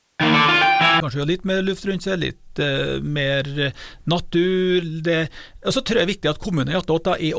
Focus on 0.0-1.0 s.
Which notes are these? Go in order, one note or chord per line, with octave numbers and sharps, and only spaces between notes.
D#3 A#3
A4 D5
F4
G5
E3 E4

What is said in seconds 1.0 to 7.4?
kanskje ha litt mer luft rundt seg, litt uh, mer natur. Det, og så tror jeg det er viktig at kommunen er